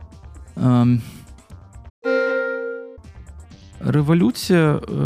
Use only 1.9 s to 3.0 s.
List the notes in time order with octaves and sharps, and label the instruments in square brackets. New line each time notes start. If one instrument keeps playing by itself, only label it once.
[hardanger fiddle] C4 [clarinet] A#4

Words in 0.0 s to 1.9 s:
Ем,